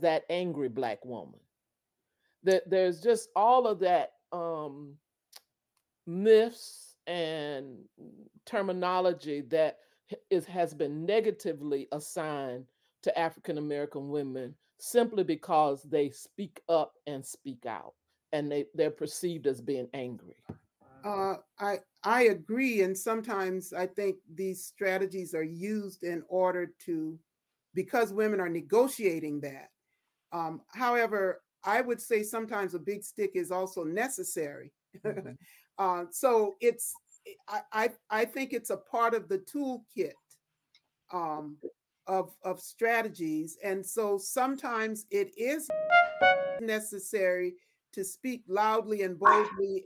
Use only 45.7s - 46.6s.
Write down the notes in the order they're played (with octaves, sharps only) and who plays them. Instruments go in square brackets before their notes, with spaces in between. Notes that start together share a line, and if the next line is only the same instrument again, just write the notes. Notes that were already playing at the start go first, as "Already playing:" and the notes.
Already playing: [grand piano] D#5
[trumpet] F5
[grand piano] C#5 [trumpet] F#5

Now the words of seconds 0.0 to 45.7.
that angry black woman. That there's just all of that um myths and terminology that is has been negatively assigned to African American women simply because they speak up and speak out and they, they're perceived as being angry. Uh, I I agree, and sometimes I think these strategies are used in order to, because women are negotiating that. Um, however, I would say sometimes a big stick is also necessary. Mm-hmm. uh, so it's I, I I think it's a part of the toolkit um, of of strategies, and so sometimes it is